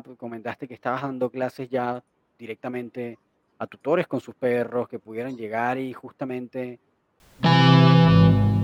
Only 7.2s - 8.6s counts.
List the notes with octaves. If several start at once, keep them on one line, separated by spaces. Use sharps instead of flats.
C3 E3 G#5
G#1